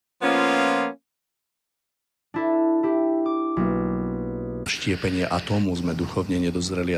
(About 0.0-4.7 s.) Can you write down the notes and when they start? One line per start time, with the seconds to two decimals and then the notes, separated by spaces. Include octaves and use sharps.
0.22 F3 A#3 B3 C#4 F4
2.34 D4 E4 A4
2.83 E4 G4
3.26 D6
3.57 B1 A#3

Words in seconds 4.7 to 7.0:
štiepenie atómu sme duchovne nedozreli